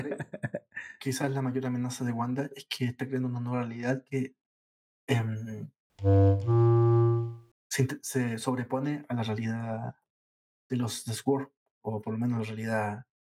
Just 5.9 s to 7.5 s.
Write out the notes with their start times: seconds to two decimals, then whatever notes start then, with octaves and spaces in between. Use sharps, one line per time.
6.02 G2
6.44 A#2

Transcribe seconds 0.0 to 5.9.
quizás la mayor amenaza de Wanda es que está creando una nueva realidad que Em,